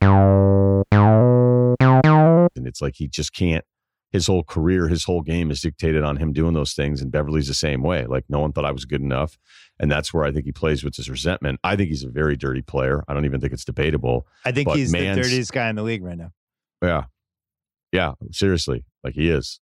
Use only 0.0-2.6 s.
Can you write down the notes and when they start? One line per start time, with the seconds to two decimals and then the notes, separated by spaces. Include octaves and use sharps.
0.02 G2
0.92 G#2
1.06 A2
1.21 B2
1.80 C3
2.04 D#3
2.26 E3
2.37 F3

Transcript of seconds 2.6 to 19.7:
And it's like he just can't his whole career, his whole game is dictated on him doing those things. And Beverley's the same way. Like no one thought I was good enough. And that's where I think he plays with his resentment. I think he's a very dirty player. I don't even think it's debatable. I think he's the dirtiest guy in the league right now. Yeah. Yeah. Seriously. Like he is.